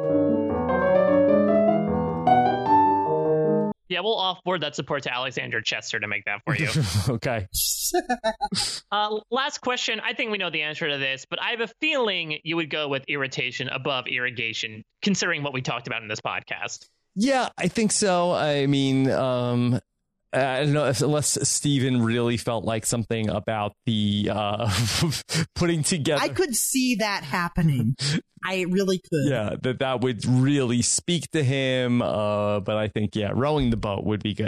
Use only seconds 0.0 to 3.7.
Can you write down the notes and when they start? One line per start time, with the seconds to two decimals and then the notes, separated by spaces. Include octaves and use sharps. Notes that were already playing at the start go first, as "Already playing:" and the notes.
Already playing: D#3 C#5
0.09 G2
0.29 A3
0.49 E2
0.69 F#3 C5
0.82 C#5
0.88 F#3
0.95 D5
1.08 G2 C#5
1.28 G#3 D5
1.47 G#3 E5
1.67 E3 F5
1.87 E2
2.07 E2
2.26 B2 F#5
2.45 G3 G5
2.66 G2 A5
2.85 G3
3.06 D#3
3.25 D#3
3.44 G#3